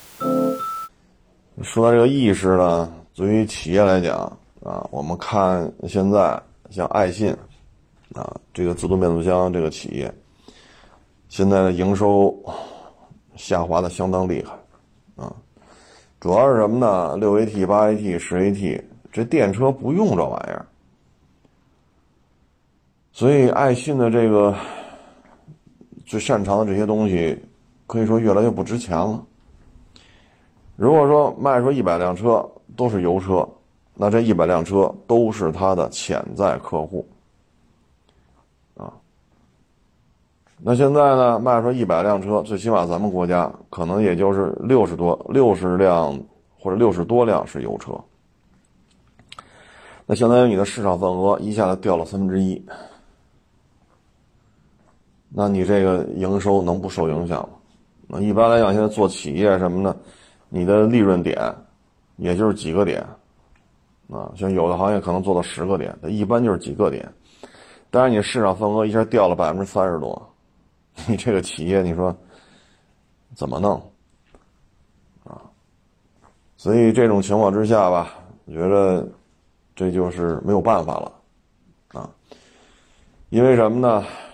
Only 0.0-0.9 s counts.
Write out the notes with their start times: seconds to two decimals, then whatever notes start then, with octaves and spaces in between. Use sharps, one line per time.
0.20 D3 F3 A3 C4 E6
0.59 E6